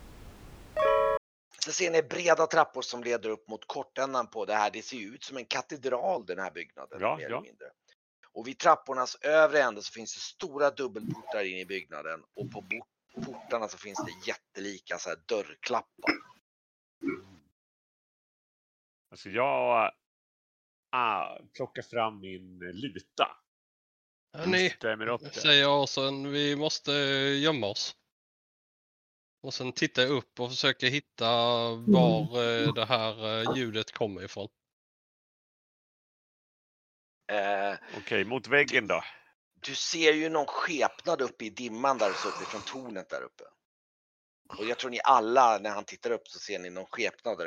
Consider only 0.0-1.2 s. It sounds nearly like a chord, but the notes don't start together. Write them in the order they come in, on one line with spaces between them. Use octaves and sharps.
D#5 C#6 C#5 A4 B5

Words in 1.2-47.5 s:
så ser ni breda trappor som leder upp mot kortändan på det här. Det ser ju ut som en katedral den här byggnaden. Ja, mer ja. eller mindre. Och vid trappornas övre ände så finns det stora dubbelportar in i byggnaden och på portarna så finns det jättelika så här dörrklappar. Alltså jag ah, plockar fram min luta. Hörni, säger jag och sen vi måste gömma oss. Och sen tittar jag upp och försöker hitta var eh, det här eh, ljudet kommer ifrån. Eh, Okej, mot väggen då. du ser ju någon skepnad uppe i dimman där så uppifrån tornet där uppe. Och jag tror ni alla när han tittar upp så ser ni någon skepnad där